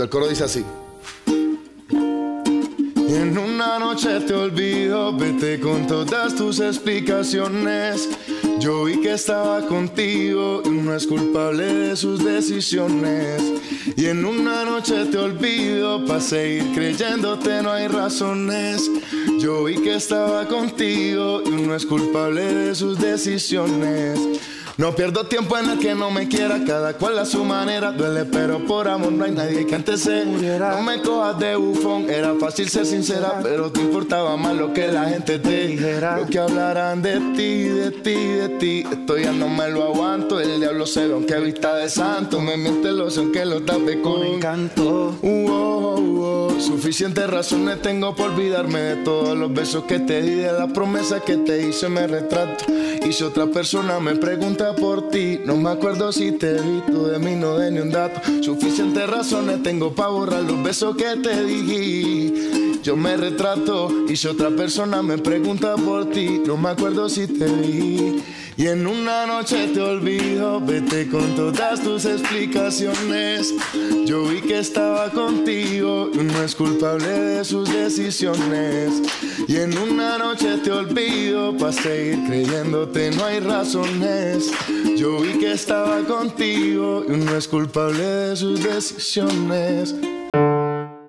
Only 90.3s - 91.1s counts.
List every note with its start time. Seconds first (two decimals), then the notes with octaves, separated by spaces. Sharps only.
90.34 D3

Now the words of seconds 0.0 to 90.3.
El coro dice así. Y en una noche te olvido, vete con todas tus explicaciones. Yo vi que estaba contigo y no es culpable de sus decisiones. Y en una noche te olvido, para seguir creyéndote no hay razones. Yo vi que estaba contigo y no es culpable de sus decisiones. No pierdo tiempo en el que no me quiera, cada cual a su manera. Duele, pero por amor no hay nadie que antes se muriera. No me cojas de bufón, era fácil ser sincera, pero te importaba más lo que la gente te dijera. Lo que hablarán de ti, de ti, de ti. Esto ya no me lo aguanto. El diablo se ve aunque vista de santo. Me miente lo aunque lo tape con encanto. Uh, oh, uh, oh. Suficientes razones tengo por olvidarme de todos los besos que te di, de las promesas que te hice, me retrato. Y si otra persona me pregunta por ti, no me acuerdo si te vi, tú de mí no de ni un dato. Suficientes razones tengo para borrar los besos que te di. Yo me retrato y si otra persona me pregunta por ti, no me acuerdo si te vi. Y en una noche te olvido, vete con todas tus explicaciones. Yo vi que estaba contigo y no es culpable de sus decisiones. Y en una noche te olvido, para seguir creyéndote no hay razones. Yo vi que estaba contigo y no es culpable de sus decisiones.